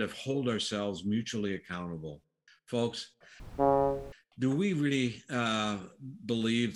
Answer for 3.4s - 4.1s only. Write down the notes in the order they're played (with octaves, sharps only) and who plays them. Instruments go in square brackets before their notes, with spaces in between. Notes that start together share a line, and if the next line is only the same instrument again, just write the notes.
[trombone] C#3